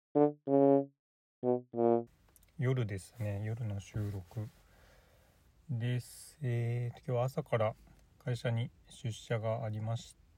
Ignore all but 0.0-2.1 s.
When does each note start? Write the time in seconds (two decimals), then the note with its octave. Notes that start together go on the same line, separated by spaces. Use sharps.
0.15 D3
0.47 C#3
1.43 B2
1.76 A#2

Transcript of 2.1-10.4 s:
夜ですね、夜の収録です。えーと、今日は朝から会社に出社がありまし